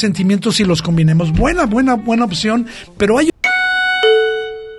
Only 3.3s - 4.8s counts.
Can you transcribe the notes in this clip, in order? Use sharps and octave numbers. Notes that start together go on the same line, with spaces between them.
F#5 C#7
A4